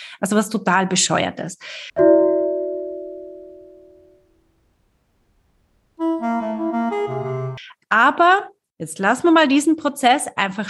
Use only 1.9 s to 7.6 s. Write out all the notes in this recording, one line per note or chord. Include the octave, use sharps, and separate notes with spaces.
E4 F#4 D5 E5
E4
A#3
A3
E4
A#3
G#4
C3
C3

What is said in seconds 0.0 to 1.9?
Also was total bescheuertes.